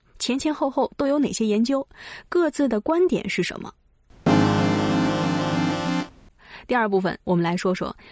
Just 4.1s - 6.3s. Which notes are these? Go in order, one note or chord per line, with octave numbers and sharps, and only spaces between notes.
G#1 F3 G#3 C4 D4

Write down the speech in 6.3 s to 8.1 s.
第二部分，我们来说说